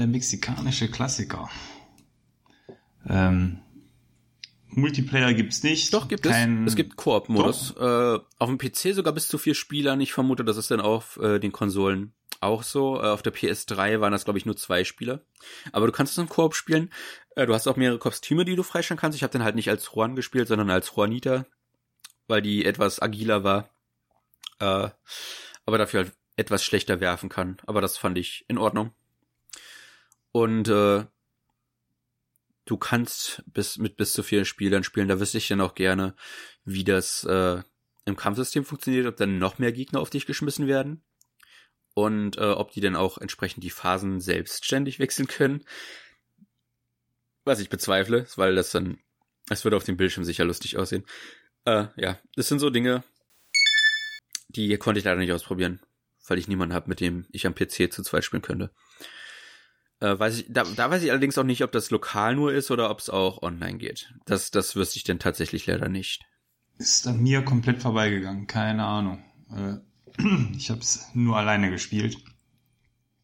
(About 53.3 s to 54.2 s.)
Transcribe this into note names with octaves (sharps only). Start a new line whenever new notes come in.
C#7
A6
A6